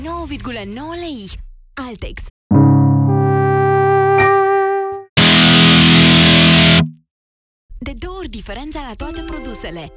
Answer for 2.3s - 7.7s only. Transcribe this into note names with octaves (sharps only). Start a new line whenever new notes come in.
G#2 C#3
G4
D6 A#6 D7
E2 G#3